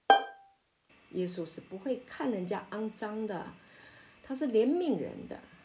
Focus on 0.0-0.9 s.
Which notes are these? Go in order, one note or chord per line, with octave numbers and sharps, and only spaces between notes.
G5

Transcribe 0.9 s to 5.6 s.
耶稣是不会看人家肮脏的，他是怜悯人的，